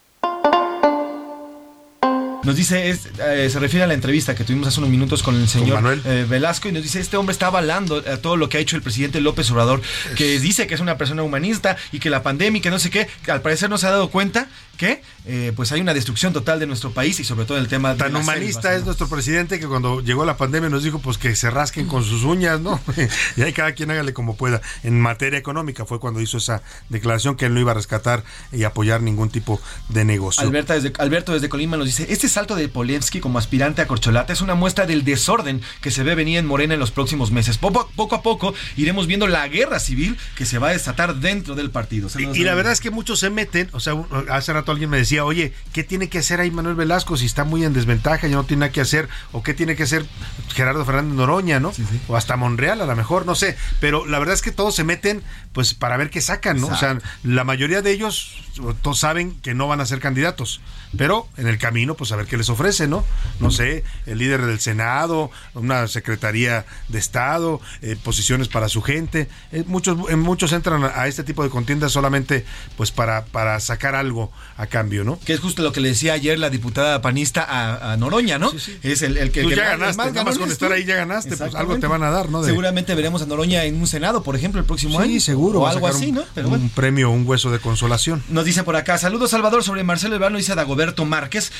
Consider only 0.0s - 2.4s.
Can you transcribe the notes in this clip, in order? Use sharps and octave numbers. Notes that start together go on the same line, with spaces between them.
F4
D4
F4
D4
C4